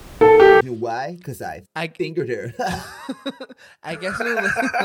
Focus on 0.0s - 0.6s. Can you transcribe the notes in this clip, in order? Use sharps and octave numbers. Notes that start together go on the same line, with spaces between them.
A4
G4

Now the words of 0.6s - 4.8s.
You know why? Because I I- fingered her. I guess it was